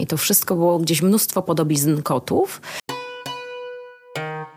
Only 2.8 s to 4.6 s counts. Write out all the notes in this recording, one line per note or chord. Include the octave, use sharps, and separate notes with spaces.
B4
B4
D#3